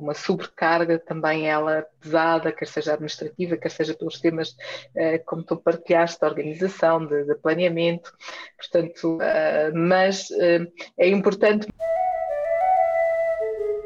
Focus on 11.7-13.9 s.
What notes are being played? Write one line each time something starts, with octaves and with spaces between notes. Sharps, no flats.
E5
F#5
E5
D5
E5
F#5
E5
A4
G#4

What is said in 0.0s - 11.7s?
uma sobrecarga também ela pesada, quer seja administrativa, quer seja pelos temas é, como tu partilhaste, de organização, de, de planeamento, portanto, é, mas é importante